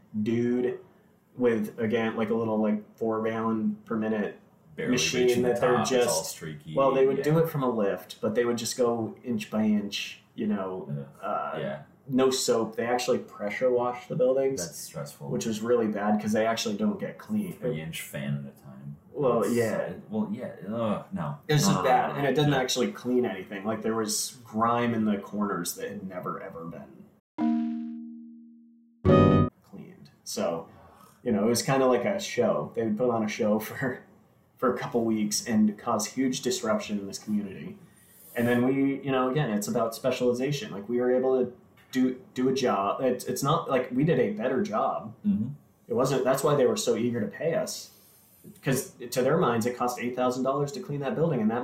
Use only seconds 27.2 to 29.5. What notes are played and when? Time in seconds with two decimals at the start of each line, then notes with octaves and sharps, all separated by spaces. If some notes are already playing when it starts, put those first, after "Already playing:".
27.38 A#3 D#4
29.05 F#1 G2 D#3 A#3 B3 F#4 C#5 D#5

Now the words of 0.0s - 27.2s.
dude with, again, like a little like four gallon per minute Barely Machine reaching the that they're just- streaky. Well, they would yeah. do it from a lift, but they would just go inch by inch, you know, uh, yeah, no soap. They actually pressure wash the buildings, that's stressful. which was really bad because they actually don't get clean. three inch fan at a time. Well, It's, yeah. uh, well, yeah. Ugh, no. It was just bad, and it didn't no. actually clean anything. Like there was grime in the corners that had never ever been